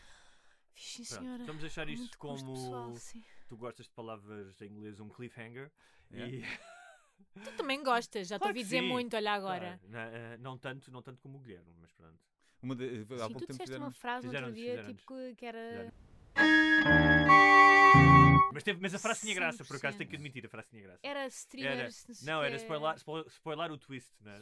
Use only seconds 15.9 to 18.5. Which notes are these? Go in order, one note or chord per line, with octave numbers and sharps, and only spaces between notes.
D#4 G#6
D#2 D4
G4 C#6
E2 C#3